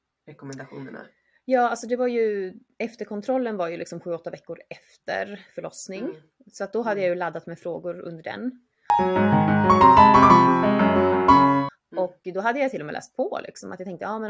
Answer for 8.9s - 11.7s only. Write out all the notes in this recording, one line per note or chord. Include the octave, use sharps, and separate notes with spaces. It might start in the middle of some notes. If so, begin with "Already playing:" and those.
Already playing: G#5 A#5
F#3
G#2
D#3
G#2
F#3
C#6
C3 A#5 C6
G#3 A5 B5
C3 B5 C#6
D6
F3 B5 C#6
C3
G#3
F#2
F#3
F#2
C#3 B5 C#6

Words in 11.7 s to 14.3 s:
Mm. Och då hade jag till och med läst på liksom, att jag tänkte, ja men